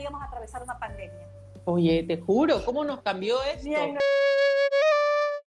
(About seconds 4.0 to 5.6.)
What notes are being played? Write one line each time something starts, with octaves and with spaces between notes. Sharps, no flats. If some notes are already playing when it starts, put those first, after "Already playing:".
Already playing: C#5
C#5
D#5
D5